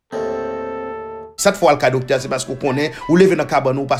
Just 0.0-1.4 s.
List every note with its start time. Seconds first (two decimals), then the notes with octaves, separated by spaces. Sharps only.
0.13 D#2 A2 D3 C4 A4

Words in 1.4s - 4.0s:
Sat fwa al ka doktor se paske ou konen, ou leve nan kaban ou pa